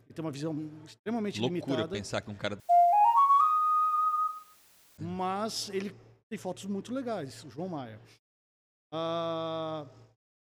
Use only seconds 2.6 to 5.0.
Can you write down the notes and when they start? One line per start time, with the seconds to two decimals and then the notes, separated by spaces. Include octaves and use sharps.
2.69 F5
2.92 G#5
3.05 A#5
3.16 C#6
3.29 C#6
3.40 D#6